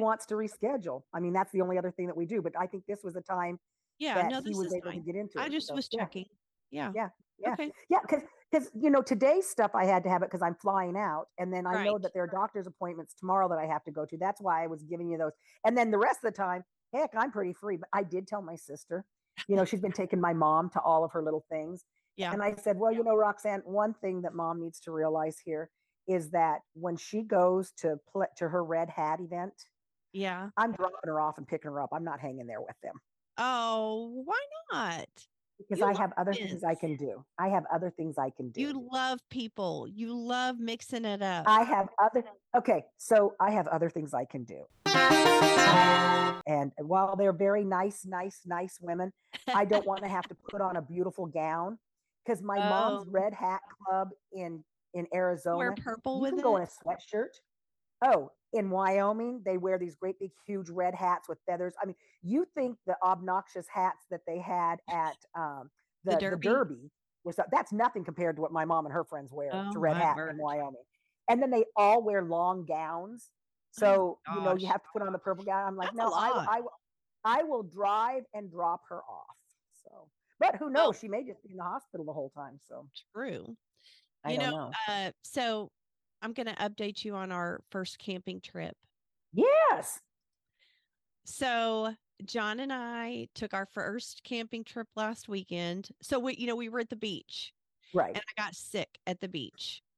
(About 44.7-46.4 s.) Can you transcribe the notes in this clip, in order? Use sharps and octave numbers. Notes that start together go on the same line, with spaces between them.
G4
C4 F4
D#4 G4
F4 A#4
D#4 G4
C4 F4
G3
C3 F3